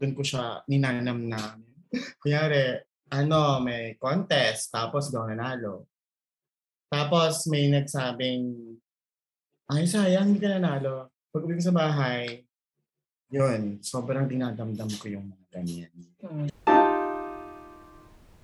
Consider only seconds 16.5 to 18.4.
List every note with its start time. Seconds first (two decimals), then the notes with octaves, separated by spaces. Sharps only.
16.67 D#4 F4 G4 A5